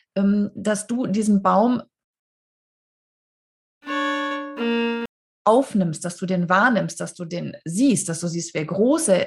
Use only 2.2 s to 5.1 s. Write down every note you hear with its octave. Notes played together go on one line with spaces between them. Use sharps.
D4 C#5
A#3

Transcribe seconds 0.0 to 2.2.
ähm, dass du diesen Baum